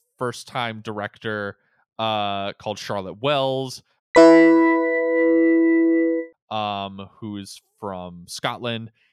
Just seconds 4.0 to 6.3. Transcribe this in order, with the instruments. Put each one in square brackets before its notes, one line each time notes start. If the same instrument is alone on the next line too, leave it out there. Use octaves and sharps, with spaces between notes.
[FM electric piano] E4 B4 B6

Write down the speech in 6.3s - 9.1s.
um, who's from Scotland,